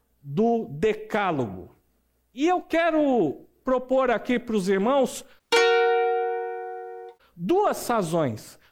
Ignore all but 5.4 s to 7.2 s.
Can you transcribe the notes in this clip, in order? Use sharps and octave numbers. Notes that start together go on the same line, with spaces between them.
F#4 A#4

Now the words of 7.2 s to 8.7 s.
duas razões.